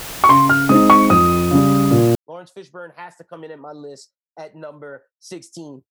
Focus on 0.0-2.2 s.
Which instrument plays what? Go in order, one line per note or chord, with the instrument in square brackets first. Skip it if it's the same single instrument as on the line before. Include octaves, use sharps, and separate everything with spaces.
[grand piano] C#6
C#3 C6
F6
G#3 C4 D#4 D#6
C#6
F2 D#6
C#3 G3
A#2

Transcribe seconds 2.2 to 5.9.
Laurence Fishburne has to come in at my list at number 16.